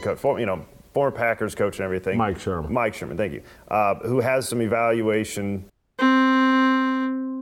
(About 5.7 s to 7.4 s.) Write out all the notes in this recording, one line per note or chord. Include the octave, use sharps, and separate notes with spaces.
C4